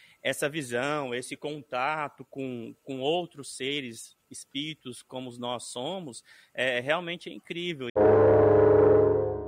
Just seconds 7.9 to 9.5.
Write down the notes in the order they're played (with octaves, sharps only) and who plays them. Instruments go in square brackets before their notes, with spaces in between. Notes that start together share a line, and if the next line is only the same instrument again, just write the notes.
[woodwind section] D2 G#2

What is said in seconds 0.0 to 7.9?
essa visão, esse contato com, com outros seres, espíritos como nós somos, é realmente incrível.